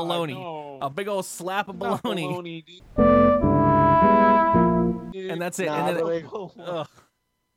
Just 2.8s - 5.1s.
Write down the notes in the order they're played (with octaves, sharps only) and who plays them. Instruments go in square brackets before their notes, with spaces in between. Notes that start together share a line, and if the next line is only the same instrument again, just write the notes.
[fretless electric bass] F1 A3 B3 [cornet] D5
[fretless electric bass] C#2 G2 D3 [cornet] E4
[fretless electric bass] G3 G#3 B3
A#1 F3 A#3